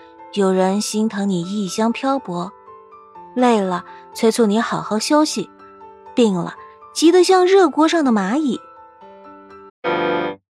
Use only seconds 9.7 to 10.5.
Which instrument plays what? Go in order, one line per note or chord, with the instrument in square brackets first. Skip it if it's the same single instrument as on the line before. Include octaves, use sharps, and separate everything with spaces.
[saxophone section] D2 G2 F3 B3